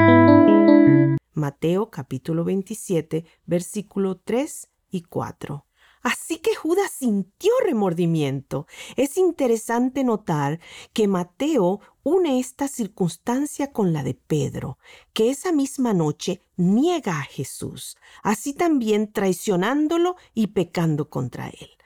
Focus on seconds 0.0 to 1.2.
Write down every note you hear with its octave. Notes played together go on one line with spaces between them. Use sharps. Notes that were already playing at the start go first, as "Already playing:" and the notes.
Already playing: G#2 E4
B3
D4
G#3
D4
C#3